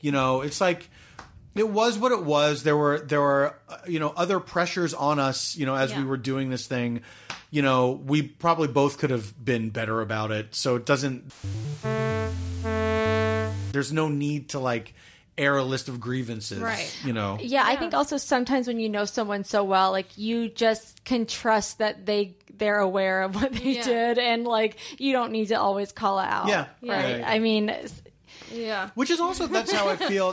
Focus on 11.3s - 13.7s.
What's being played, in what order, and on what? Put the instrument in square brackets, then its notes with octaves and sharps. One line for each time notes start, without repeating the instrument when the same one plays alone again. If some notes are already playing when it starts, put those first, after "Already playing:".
[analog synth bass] G2
A2
D3
[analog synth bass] C3 [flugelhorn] A3
[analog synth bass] C3
G2
F2
[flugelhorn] A3
[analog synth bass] G2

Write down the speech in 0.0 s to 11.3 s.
You know, it's like it was what it was. There were there were uh, you know other pressures on us. You know, as we were doing this thing, you know, we probably both could have been better about it. So it doesn't.